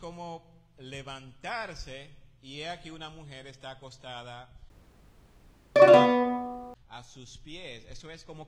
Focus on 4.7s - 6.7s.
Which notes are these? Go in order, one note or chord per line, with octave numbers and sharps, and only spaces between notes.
D5
F#4
F4
B3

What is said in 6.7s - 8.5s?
a sus pies. Eso es como